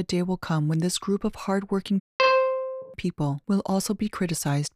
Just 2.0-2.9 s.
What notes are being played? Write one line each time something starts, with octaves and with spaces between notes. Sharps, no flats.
C5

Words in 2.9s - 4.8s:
people will also be criticized